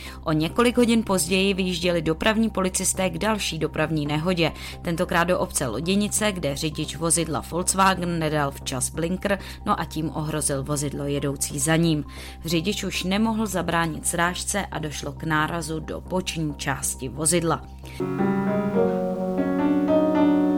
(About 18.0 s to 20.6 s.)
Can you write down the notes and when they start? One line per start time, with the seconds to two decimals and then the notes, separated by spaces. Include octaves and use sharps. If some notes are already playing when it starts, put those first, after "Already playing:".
Already playing: C#3 F#3
18.19 G3
18.47 G#3
18.74 F#3 A#3
19.17 F#3
19.38 C#4
19.59 D4
19.88 D#4
20.15 D4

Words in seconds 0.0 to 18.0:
O několik hodin později vyjížděli dopravní policisté k další dopravní nehodě, tentokrát do obce Loděnice, kde řidič vozidla Volkswagen nedal včas blinker, no a tím ohrozil vozidlo jedoucí za ním. Řidič už nemohl zabránit srážce a došlo k nárazu do boční části vozidla.